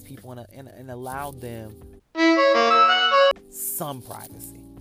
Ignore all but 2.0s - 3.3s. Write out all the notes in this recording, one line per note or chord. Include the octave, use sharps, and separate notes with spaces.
E4
C#5
A#3
E6
F#5
C#5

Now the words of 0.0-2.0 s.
people and, and, and allow them